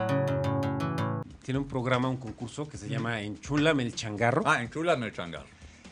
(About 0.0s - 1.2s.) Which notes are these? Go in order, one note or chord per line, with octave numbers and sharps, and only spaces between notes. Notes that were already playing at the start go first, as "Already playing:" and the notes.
Already playing: A2 F#3
C#3
F#2
A2
A2
E3
A2